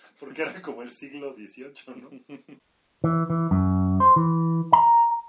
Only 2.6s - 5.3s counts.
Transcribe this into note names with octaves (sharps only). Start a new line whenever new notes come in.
E3
E3
F#2
C5
E3
A#5